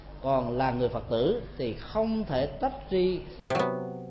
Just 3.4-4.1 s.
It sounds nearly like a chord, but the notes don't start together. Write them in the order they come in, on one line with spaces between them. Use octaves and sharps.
C3 F#3 B3